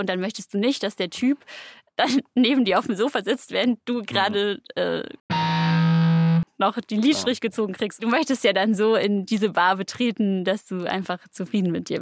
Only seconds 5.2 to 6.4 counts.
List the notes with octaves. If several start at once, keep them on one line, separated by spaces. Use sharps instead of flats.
E3 A#5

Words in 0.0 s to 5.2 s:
Und dann möchtest du nicht, dass der Typ dann neben dir auf dem Sofa sitzt, während du gerade äh,